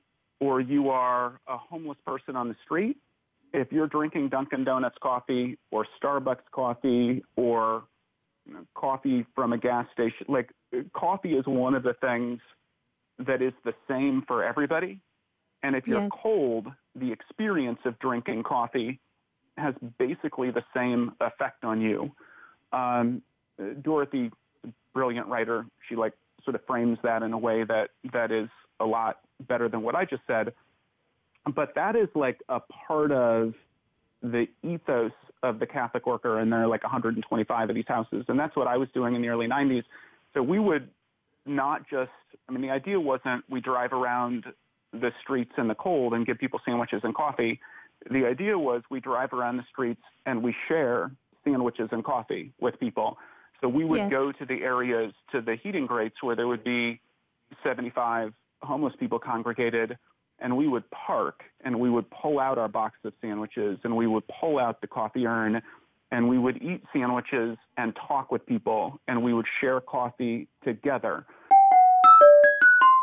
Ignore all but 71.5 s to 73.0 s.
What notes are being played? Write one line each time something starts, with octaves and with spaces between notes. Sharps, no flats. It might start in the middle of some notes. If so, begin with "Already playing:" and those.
G5
F#5
E6
D5
G#6
F#6
C6